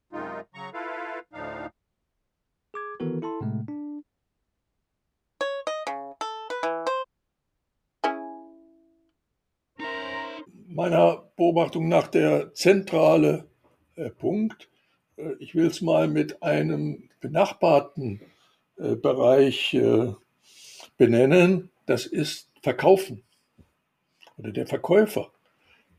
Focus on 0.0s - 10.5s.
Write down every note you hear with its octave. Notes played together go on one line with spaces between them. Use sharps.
F#2 C3 D#3 G#3 D#4 F4
C#3 F#3 A#5 C#6
E4 F4 A4 B4 F5
D2 A2 F3 D4 D#4 F5
G#4 D6 G#6
D#3 E3 B3 F#4 A4 A#4
E4 A4 A5 C6
A2 C3 G#3 A3
D4
C#5
D#5
C#3
A4
B4
E3
C5
C#4 E4 G#4
C#4 D#4 A#4 C5 E5 A#5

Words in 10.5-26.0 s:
meiner Beobachtung nach der zentrale äh, Punkt. Äh, ich will es mal mit einem benachbarten äh, Bereich äh, benennen. Das ist Verkaufen oder der Verkäufer